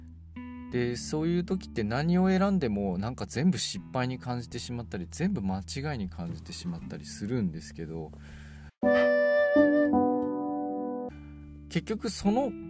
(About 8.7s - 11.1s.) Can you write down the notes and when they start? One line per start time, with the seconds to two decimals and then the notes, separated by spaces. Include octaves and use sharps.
8.83 B3 D5
9.56 D4
9.93 B3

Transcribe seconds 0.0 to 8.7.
でそういう時って何を選んでもなんか全部失敗に感じてしまったり全部間違いに感じてしまったりするんですけど